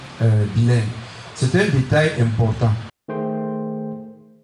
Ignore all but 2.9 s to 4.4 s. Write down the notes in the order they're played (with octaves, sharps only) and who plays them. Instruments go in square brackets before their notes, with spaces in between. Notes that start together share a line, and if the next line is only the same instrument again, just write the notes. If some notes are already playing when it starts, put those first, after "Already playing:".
[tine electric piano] D#3 A3 G#4 C5 G5 C6